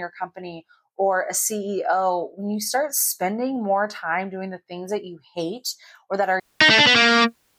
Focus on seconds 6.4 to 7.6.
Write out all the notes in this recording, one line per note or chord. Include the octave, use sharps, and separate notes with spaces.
D#4
A3
D4
B3
A#3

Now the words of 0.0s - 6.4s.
your company or a CEO, when you start spending more time doing the things that you hate or that are